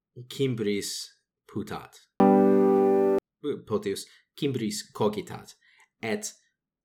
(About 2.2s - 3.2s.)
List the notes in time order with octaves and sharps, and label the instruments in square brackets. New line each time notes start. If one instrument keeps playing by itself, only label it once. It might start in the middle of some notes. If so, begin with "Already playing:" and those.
Already playing: [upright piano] G3 B3 D4 G4